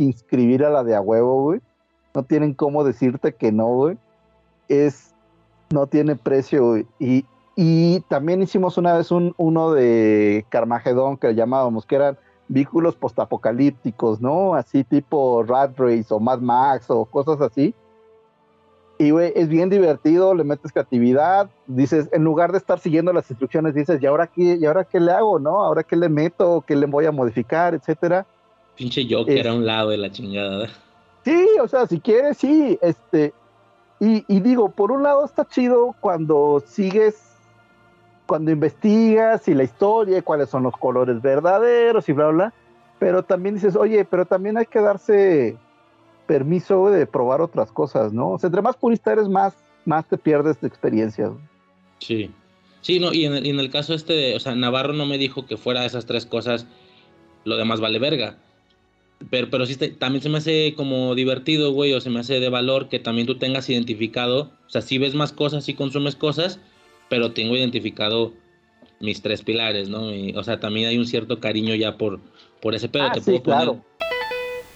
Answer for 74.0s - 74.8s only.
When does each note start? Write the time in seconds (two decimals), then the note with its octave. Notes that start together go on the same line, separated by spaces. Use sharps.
74.01 E5
74.11 B4
74.21 A5
74.31 B4